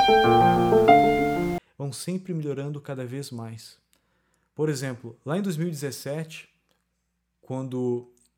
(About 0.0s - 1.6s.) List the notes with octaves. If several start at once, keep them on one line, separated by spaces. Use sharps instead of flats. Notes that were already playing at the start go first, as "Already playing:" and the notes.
Already playing: G5
A3
A#2
F3
A#2
A3
D3 F5
A3
D3
F3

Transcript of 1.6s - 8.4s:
vão sempre melhorando cada vez mais. Por exemplo, lá em 2017, quando